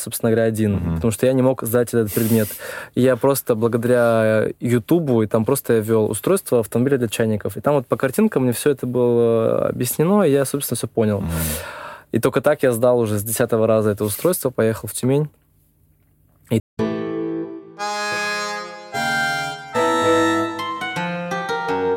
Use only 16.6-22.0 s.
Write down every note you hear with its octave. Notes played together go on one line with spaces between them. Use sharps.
E3 A3 E4 G4 A4 B4
G#3 G#5
F3
D#2 C#3 F5 G5
B3 C#4 E4 E5 A5 A#5
G#2 B3 E4
C6
F#5
F3
G4
A#4
F#2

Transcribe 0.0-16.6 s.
собственно говоря, один, mm-hmm. потому что я не мог сдать этот предмет. И я просто благодаря Ютубу, и там просто я вел устройство автомобиля для чайников. И там вот по картинкам мне все это было объяснено, и я, собственно, все понял. Mm-hmm. И только так я сдал уже с десятого раза это устройство, поехал в Тюмень. И